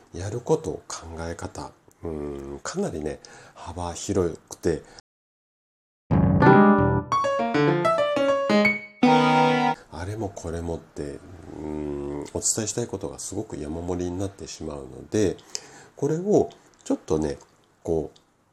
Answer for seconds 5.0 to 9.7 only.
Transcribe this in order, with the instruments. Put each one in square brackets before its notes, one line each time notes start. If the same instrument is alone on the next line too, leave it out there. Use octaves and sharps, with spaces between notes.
[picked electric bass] G#1 C#2 F#2
[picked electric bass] C3 D#3 [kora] G3 D4
[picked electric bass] G#3
E1
[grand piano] C#6
C#5
A#3
D3
F3
E5
D5
C#4
C#5
G#3
C#7
[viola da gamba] D#3 C#4 A#4 [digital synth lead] B3 [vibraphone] B4 G5 A#5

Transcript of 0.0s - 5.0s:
やること考え方うんかなりね幅広くて